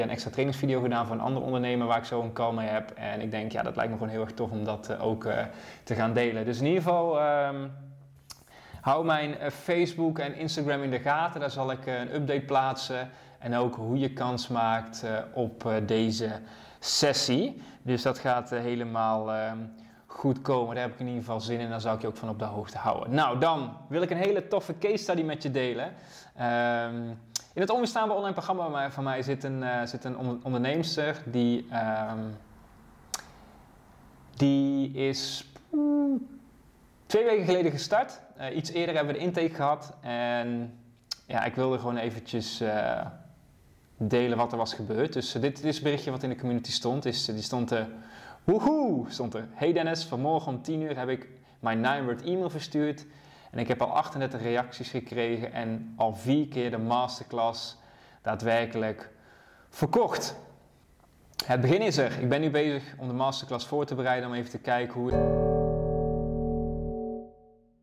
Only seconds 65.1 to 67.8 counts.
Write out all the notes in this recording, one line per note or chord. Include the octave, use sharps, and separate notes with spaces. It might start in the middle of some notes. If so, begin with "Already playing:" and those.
D#1 D#2 A#3 G4 A4 C#5 D5 F#5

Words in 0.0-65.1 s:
een extra trainingsvideo gedaan voor een andere ondernemer waar ik zo een call mee heb. En ik denk, ja, dat lijkt me gewoon heel erg tof om dat uh, ook te gaan delen. Dus in ieder geval. Um, hou mijn Facebook en Instagram in de gaten. Daar zal ik een update plaatsen. En ook hoe je kans maakt op deze sessie. Dus dat gaat helemaal ehm, goed komen. Daar heb ik in ieder geval zin in. Daar zal ik je ook van op de hoogte houden. Nou, dan wil ik een hele toffe case study met je delen. Um, in het onweerstaanbare online programma van mij zit een, zit een onderneemster die, um, die is twee weken geleden gestart. iets eerder hebben we de intake gehad. En ja, ik wilde gewoon eventjes delen wat er was gebeurd. Dus uh, dit, dit is het berichtje wat in de community stond. Is, die stond woehoe, stond er. Hey Dennis, vanmorgen om 10 uur heb ik mijn 9-word e-mail verstuurd. En ik heb al 38 reacties gekregen en al vier keer de masterclass daadwerkelijk verkocht. Het begin is er. Ik ben nu bezig om de masterclass voor te bereiden om even te kijken hoe